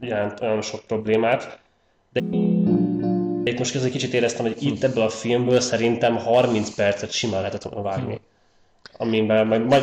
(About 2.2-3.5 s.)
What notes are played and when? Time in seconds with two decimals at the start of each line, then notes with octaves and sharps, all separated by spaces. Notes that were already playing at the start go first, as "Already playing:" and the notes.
Already playing: F3 G#3 B3
2.33 F3 G#3 B3
2.66 A#2 F#3 D4 F4
2.99 A#2 F#3 D4 F4